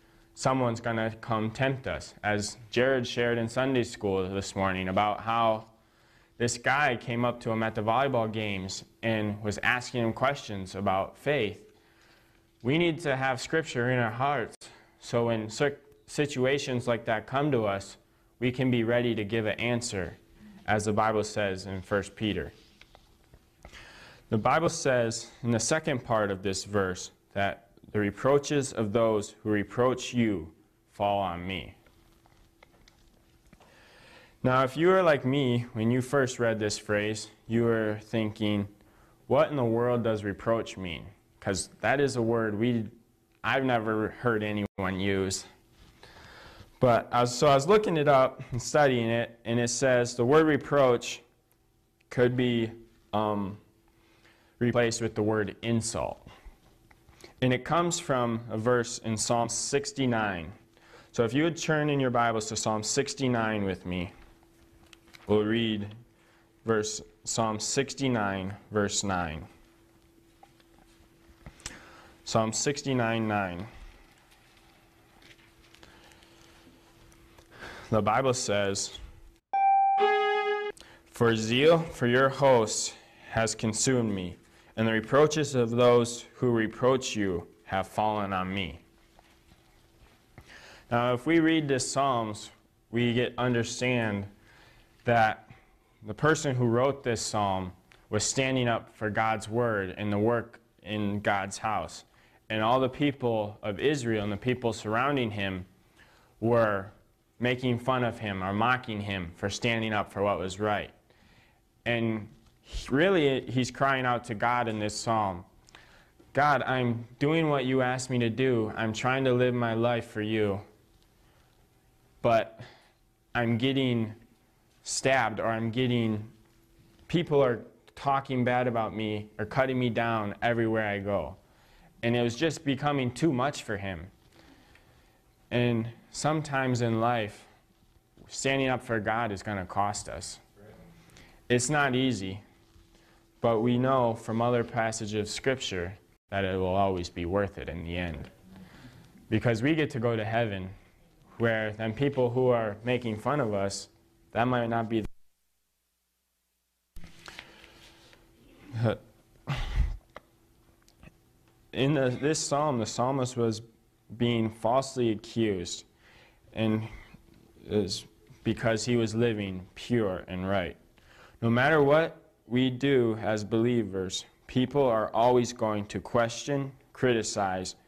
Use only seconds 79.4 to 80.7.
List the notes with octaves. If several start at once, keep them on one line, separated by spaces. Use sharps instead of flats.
G5
G#4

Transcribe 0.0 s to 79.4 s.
someone's going to come tempt us. As Jared shared in Sunday school this morning about how this guy came up to him at the volleyball games and was asking him questions about faith. We need to have scripture in our hearts so when situations like that come to us, we can be ready to give an answer, as the Bible says in 1 Peter. The Bible says in the second part of this verse that the reproaches of those who reproach you fall on me. Now, if you are like me, when you first read this phrase, you were thinking, what in the world does reproach mean? Because that is a word we I've never heard anyone use. But I was, so I was looking it up and studying it, and it says the word reproach could be um, replaced with the word insult. And it comes from a verse in Psalm 69. So if you would turn in your Bibles to Psalm 69 with me, we'll read verse Psalm 69, verse 9. Psalm 69 9. The Bible says,